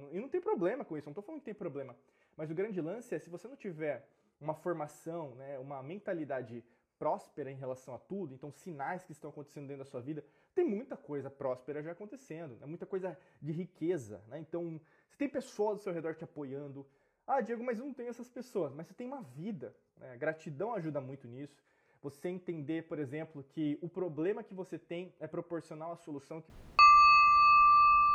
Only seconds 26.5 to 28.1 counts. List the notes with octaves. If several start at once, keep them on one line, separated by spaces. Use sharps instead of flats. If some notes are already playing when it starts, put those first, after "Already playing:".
D6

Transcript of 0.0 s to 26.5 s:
E não tem problema com isso, não estou falando que tem problema. Mas o grande lance é se você não tiver uma formação, né, uma mentalidade próspera em relação a tudo, então sinais que estão acontecendo dentro da sua vida, tem muita coisa próspera já acontecendo, né? muita coisa de riqueza. Né? Então, você tem pessoas ao seu redor te apoiando. Ah, Diego, mas eu não tenho essas pessoas. Mas você tem uma vida. Né? Gratidão ajuda muito nisso. Você entender, por exemplo, que o problema que você tem é proporcional à solução que